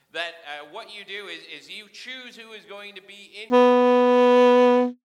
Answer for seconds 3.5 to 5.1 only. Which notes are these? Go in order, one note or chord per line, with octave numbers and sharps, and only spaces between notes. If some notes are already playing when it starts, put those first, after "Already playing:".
B3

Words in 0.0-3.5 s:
that uh, what you do is, is you choose who is going to be in